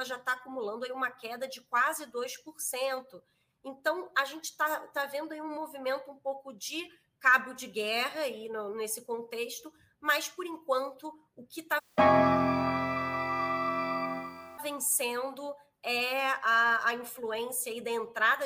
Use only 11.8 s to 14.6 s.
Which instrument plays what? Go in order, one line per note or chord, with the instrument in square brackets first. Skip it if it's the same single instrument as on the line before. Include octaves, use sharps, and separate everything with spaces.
[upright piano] F2 C3 [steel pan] D#5 G#5 C#6 [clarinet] E5 [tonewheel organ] D6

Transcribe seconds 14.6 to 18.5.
vencendo é a, a influência aí da entrada